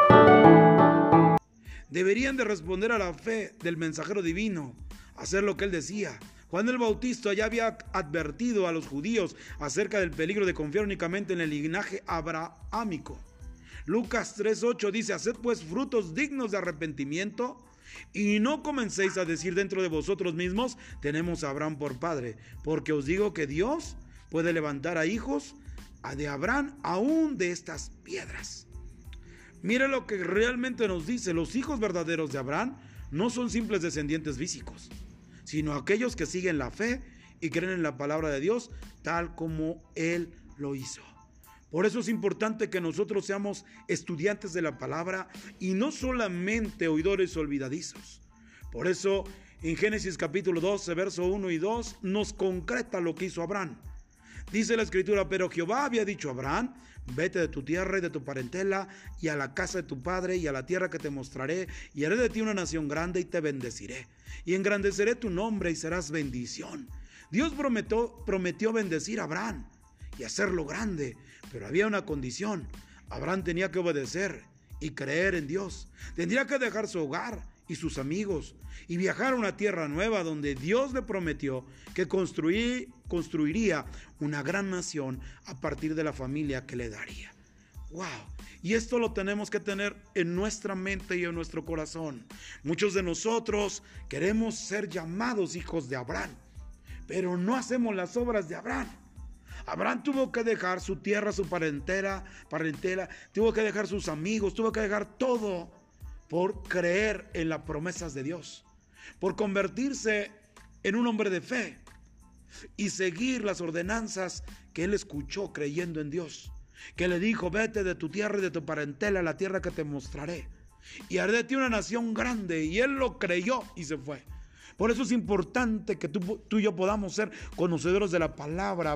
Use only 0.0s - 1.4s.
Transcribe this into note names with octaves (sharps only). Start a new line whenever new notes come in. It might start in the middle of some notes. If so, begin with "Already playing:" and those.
Already playing: D5
A3 D4 E5
F#5
E3
A3 D4
E3